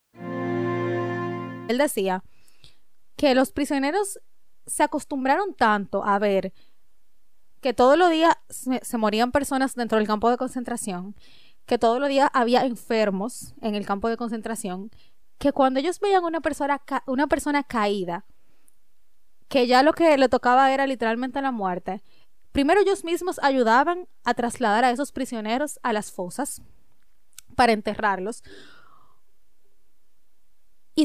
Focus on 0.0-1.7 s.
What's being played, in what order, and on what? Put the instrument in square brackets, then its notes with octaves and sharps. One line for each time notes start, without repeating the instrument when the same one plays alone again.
[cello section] A#2 F3 A3 C4 F4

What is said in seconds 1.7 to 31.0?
él decía que los prisioneros se acostumbraron tanto a ver que todos los días se, morían personas dentro del campo de concentración, que todos los días había enfermos en el campo de concentración, que cuando ellos veían una persona, una persona caída, que ya lo que le tocaba era literalmente la muerte, Primero ellos mismos ayudaban a trasladar a esos prisioneros a las fosas para enterrarlos. Y